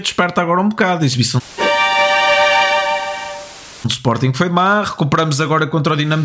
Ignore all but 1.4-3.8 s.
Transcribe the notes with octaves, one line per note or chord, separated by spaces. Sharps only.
D5 G5 A#5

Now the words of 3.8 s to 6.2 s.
do Sporting foi má, recuperamos agora contra o Dinamo